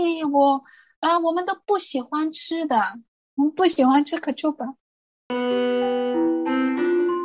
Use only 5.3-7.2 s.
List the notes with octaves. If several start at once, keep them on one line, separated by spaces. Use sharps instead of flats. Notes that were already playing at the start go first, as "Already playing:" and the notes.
Already playing: B3 B5
G4
G5
E4
C4 A5
D4 F4
C6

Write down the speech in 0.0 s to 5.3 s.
我啊，我们都不喜欢吃的，我们不喜欢吃可楚巴。”